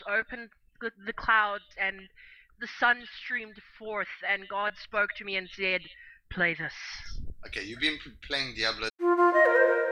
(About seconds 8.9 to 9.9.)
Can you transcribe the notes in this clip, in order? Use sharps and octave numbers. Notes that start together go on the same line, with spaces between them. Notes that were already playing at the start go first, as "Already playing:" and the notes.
F4
F4
D#5
A#4
C5
A#4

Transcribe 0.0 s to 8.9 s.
opened the, the clouds, and the sun streamed forth, and God spoke to me and said, "Play this." Okay, you've been playing Diablo